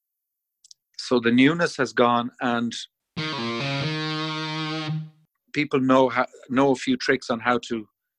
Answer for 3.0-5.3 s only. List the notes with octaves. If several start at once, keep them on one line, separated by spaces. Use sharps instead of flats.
D#3
C#3
A#2
C#3
D#3